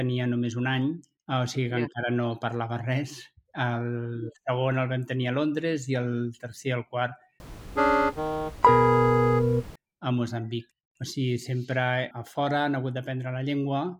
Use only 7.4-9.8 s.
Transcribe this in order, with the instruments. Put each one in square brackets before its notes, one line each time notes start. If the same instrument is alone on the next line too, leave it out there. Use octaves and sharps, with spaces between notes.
[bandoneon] C#4 D4 G#4
D#3
[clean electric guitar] B2 A#4 B5 [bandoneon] G#4